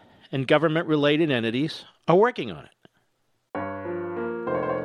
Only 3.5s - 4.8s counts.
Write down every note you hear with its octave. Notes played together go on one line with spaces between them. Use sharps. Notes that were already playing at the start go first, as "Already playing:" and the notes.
G2 C#5
F3
A#3
F1 C5
C#5
C5
C#5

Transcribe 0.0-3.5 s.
and government related entities are working on it.